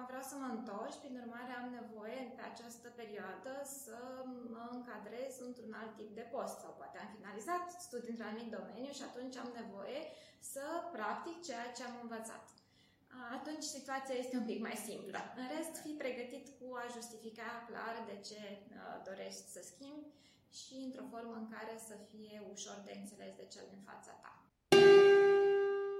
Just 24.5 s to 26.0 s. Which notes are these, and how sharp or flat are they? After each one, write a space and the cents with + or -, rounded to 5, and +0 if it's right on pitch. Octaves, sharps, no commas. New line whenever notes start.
G4 +30